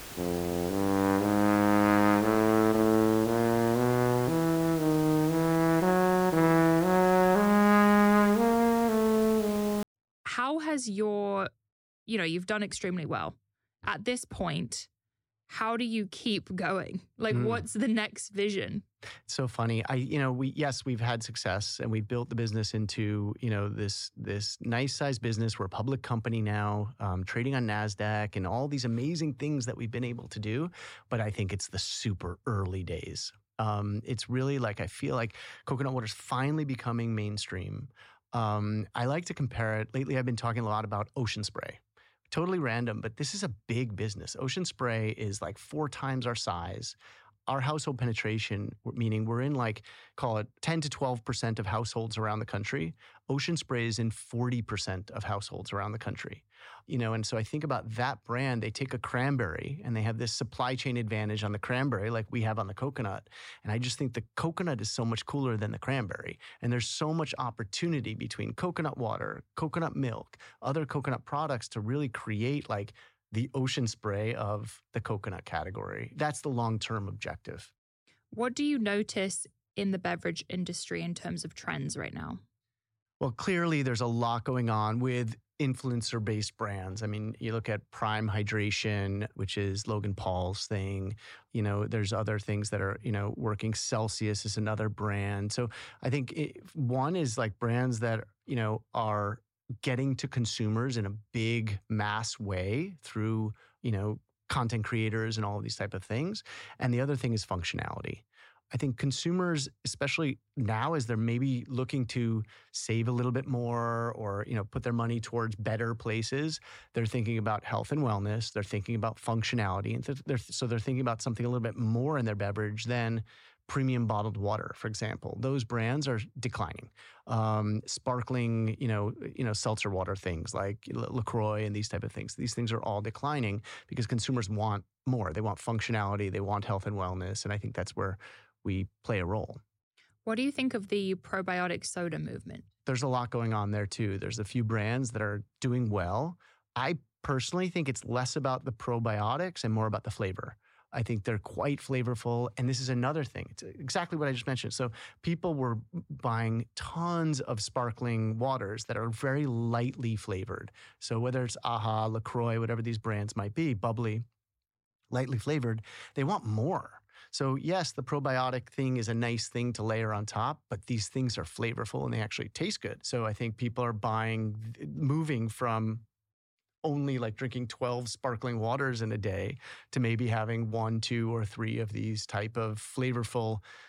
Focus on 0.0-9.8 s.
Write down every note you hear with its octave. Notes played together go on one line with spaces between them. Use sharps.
F2
G2
G#2
A2
A2
A#2
B2
E3
D#3
E3
F#3
E3
F#3
G#3
A#3
A3
G#3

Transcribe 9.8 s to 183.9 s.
How has your, you know, you've done extremely well. At this point, how do you keep going? Like, Mm. what's the next vision? It's so funny. I, you know, we yes, we've had success and we built the business into you know this this nice sized business. We're a public company now, um, trading on Nasdaq, and all these amazing things that we've been able to do. But I think it's the super early days. Um, it's really like I feel like coconut water is finally becoming mainstream. Um, I like to compare it. Lately, I've been talking a lot about ocean spray. Totally random, but this is a big business. Ocean spray is like four times our size our household penetration, meaning we're in like, call it 10 to 12% of households around the country. Ocean Spray is in 40% of households around the country. You know, and so I think about that brand, they take a cranberry and they have this supply chain advantage on the cranberry like we have on the coconut. And I just think the coconut is so much cooler than the cranberry. And there's so much opportunity between coconut water, coconut milk, other coconut products to really create like the ocean spray of the coconut category. That's the long term objective. What do you notice in the beverage industry in terms of trends right now? Well, clearly there's a lot going on with influencer based brands. I mean, you look at Prime Hydration, which is Logan Paul's thing. You know, there's other things that are, you know, working. Celsius is another brand. So I think it, one is like brands that, you know, are getting to consumers in a big mass way through, you know, content creators and all of these type of things. And the other thing is functionality. I think consumers, especially now, as they're maybe looking to save a little bit more or you know put their money towards better places, they're thinking about health and wellness. They're thinking about functionality, and they're, so they're thinking about something a little bit more in their beverage than premium bottled water, for example. Those brands are declining. Um, sparkling, you know, you know, seltzer water things like Lacroix and these type of things. These things are all declining because consumers want more. They want functionality. They want health and wellness, and I think that's where we play a role. What do you think of the probiotic soda movement? There's a lot going on there too. There's a few brands that are doing well. I personally think it's less about the probiotics and more about the flavor. I think they're quite flavorful. And this is another thing. It's exactly what I just mentioned. So people were buying tons of sparkling waters that are very lightly flavored. So whether it's AHA, LaCroix, whatever these brands might be, bubbly, lightly flavored, they want more. So, yes, the probiotic thing is a nice thing to layer on top, but these things are flavorful and they actually taste good. So, I think people are buying, moving from only like drinking 12 sparkling waters in a day to maybe having one, two, or three of these type of flavorful,